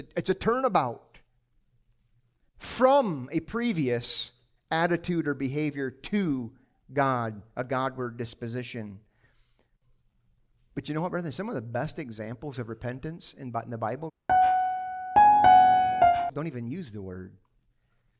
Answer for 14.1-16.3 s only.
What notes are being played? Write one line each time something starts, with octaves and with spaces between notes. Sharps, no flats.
F#5
G#5
F#5
F5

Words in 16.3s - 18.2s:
don't even use the word.